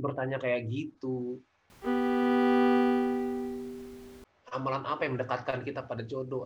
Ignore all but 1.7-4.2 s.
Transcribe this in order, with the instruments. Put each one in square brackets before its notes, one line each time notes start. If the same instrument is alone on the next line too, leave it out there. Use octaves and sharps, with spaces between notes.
[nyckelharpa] B3 G4